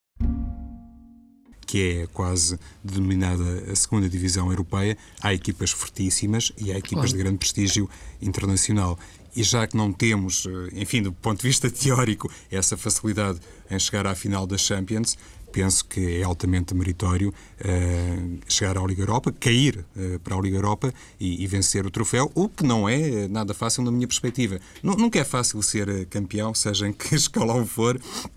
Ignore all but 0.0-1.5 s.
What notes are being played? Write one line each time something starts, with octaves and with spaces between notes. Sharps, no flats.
A#3 C#4